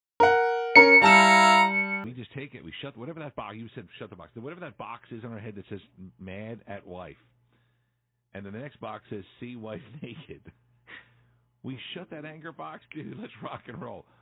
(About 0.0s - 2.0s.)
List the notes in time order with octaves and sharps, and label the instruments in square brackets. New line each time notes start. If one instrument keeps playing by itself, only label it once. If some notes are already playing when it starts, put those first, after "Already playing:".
[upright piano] A#4 F#5
[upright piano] C#4 A#4 [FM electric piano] C#7
[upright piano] G3 A5 E7 [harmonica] E4 F5 A#5